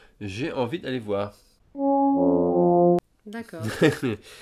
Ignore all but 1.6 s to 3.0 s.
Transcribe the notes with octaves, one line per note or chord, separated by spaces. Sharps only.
C#4
F2
F3